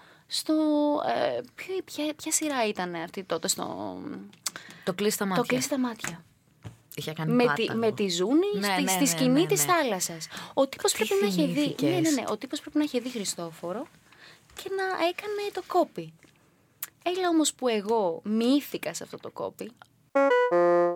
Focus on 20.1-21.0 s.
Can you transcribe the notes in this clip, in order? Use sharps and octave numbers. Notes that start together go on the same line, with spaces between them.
C#4
B4
F3